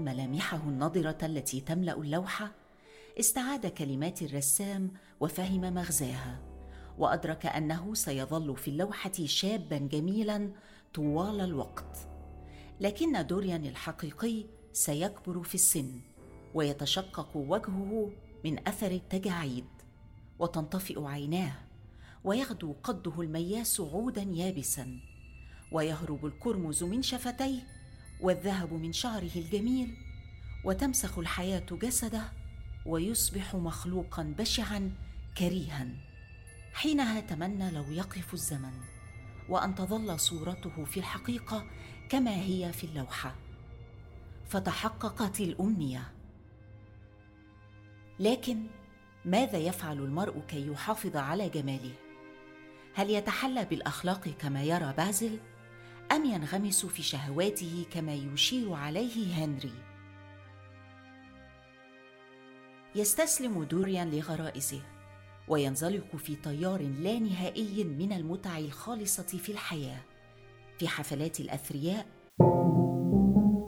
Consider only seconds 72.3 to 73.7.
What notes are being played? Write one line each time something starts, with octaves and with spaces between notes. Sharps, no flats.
C3 F3
E3
C3 F3
C2 G3
G#3